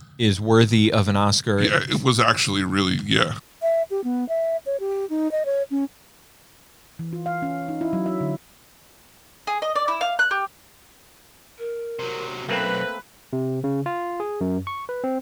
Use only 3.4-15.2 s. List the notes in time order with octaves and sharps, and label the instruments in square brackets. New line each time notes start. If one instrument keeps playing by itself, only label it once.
[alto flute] E5
G4
B3
E5
C#5
G4
D#4
D#5
C#5
C#4
[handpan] E3
F4
F5
C#4
D#4
E4
F#3
E5
D3
[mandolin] G#4
D#5
D5
E4
F5
F#6
G4
[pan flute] A#4
[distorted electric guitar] C3 F#3
[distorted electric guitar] B1 F#2 [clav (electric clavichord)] A3 A#3 C4 [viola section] B4 [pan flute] C5
[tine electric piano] C3
C#3
F4
G#4
F#2
C#6
B4
C4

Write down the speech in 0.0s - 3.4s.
is worthy of an Oscar. Yeah, it was actually really, yeah.